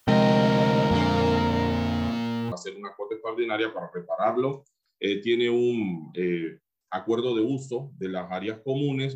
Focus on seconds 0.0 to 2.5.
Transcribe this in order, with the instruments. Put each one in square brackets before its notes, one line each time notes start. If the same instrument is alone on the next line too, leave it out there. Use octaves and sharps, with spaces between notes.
[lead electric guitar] D2 D#5 [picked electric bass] C3 F3 [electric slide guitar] G#3 G5 [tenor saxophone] A#4
[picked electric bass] F2 D3 [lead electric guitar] A#2 A#3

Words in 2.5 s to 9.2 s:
a hacer una cuota extraordinaria para repararlo, eh, tiene un eh, acuerdo de uso de las áreas comunes,